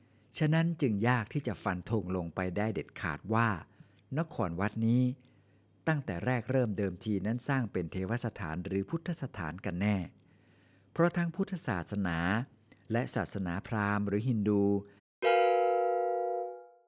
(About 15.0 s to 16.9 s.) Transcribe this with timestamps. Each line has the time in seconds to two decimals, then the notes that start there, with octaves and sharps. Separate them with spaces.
15.22 F#4 A#4 B4 F5 G#5 F6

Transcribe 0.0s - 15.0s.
ฉะนั้นจึงยากที่จะฟันธงลงไปได้เด็ดขาดว่านครวัดนี้ตั้งแต่แรกเริ่มเดิมทีนั้นสร้างเป็นเทวสถานหรือพุทธสถานกันแน่เพราะทั้งพุทธศาสนาและศาสนาพราหมณ์หรือฮินดู